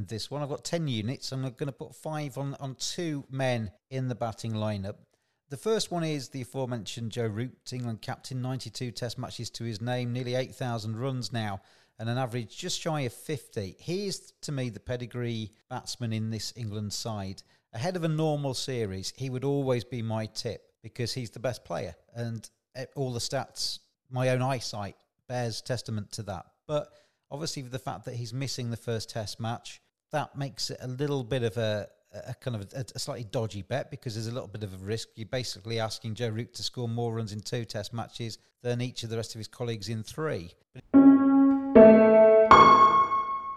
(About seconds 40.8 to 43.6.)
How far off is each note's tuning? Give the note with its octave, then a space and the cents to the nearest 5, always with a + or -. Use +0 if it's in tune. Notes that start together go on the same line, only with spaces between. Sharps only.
C#4 -25
A3 -5
C#6 -20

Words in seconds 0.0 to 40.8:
this one. I've got 10 units I'm going to put five on, on two men in the batting lineup. The first one is the aforementioned Joe Root, England captain, 92 test matches to his name, nearly 8,000 runs now, and an average just shy of 50. He is, to me, the pedigree batsman in this England side. Ahead of a normal series, he would always be my tip because he's the best player. And eh, all the stats my own eyesight bears testament to that. But obviously, the fact that he's missing the first Test match, that makes it a little bit of a, a kind of a, a, slightly dodgy bet because there's a little bit of a risk. You're basically asking Joe Root to score more runs in two Test matches than each of the rest of his colleagues in three. But